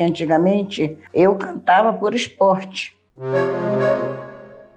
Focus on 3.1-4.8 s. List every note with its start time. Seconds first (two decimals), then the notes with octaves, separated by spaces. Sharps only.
3.18 C3
3.33 F3 C#5
3.49 G#3
3.64 C3
3.79 G#3 C#5
3.94 A#2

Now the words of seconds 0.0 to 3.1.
antigamente eu cantava por esporte.